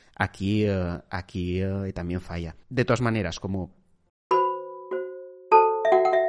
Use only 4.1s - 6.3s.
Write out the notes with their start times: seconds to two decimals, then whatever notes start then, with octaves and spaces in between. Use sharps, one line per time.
4.31 F#4 B4 C5 B5
4.91 F#4 C5
5.51 F#4 A4 C5 A5
5.85 E5
5.92 F#4 F#5
6.05 F#5
6.12 F#4 E5